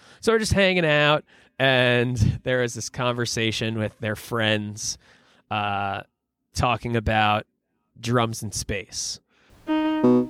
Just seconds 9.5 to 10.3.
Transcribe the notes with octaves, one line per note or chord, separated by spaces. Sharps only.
D#4
B2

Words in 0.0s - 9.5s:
So we're just hanging out, and there is this conversation with their friends uh, talking about drums in space.